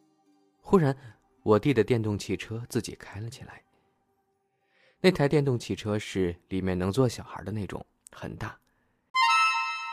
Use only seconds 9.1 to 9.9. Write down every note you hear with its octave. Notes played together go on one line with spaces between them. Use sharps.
C6
A#5
E6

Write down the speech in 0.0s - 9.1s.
忽然，我弟的电动汽车自己开了起来。那台电动汽车是里面能坐小孩的那种，很大。